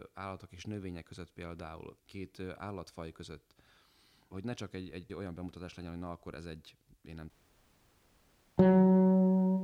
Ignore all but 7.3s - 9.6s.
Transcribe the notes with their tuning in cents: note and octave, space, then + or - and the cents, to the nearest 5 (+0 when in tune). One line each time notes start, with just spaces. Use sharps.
F#3 +20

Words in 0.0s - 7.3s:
állatok és növények között például, két állatfaj között, hogy ne csak egy, egy olyan bemutatás legyen, hogy na akkor ez egy, én nem